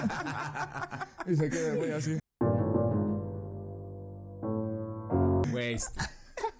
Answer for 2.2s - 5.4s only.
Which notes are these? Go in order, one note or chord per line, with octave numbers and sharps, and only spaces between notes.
G1 G2 A#2 D#3 G3
A2
A#2
G#2
A2
F#1 F#2 C#3 F#3 A#3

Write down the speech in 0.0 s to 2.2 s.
y se queda, güey, así.